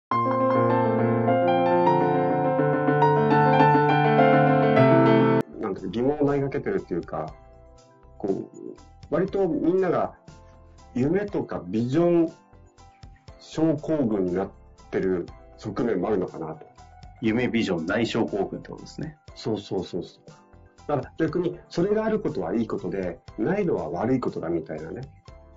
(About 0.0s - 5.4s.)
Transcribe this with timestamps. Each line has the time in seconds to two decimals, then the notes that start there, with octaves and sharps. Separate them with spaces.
0.11 A#2 C6
0.25 C4
0.31 C6
0.40 C4
0.50 A#2 C6
0.70 C4 A5
0.84 A3
0.98 A#2
1.13 C4
1.27 C4 F5
1.42 F3
1.48 G5
1.57 C4
1.66 F3 A5
1.86 D3 A#5
2.00 D3
2.14 C4
2.30 D3
2.44 C4
2.58 D3
2.73 D3
2.87 D3
3.02 D3 A#5
3.16 A3
3.31 D3 A5
3.45 C4
3.53 G5
3.59 D3 A5
3.74 D3
3.89 D3 G5
4.04 A3
4.18 C4 F5
4.33 D3
4.47 C4
4.62 A3
4.76 C3 E5
4.91 E3
5.06 A3
5.20 E3